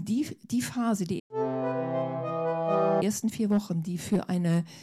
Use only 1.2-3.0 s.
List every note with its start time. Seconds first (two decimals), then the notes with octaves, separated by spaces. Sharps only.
1.33 C3 A4
1.63 B4
1.77 E3
1.93 C5
2.22 E3 D#5
2.45 B4
2.68 G3 D#5